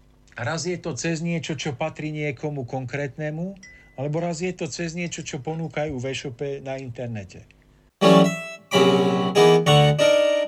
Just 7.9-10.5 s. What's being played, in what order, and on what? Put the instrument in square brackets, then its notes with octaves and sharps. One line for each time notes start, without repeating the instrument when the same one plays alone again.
[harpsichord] E3 F#3 G3 A3 C#4
E5
A#1 C3 F#3 C#4 B5 D6
E3 A#3 B3 D#4 G#4
D2 D3 F#5 A#5 C#6
D4 D#4 A#4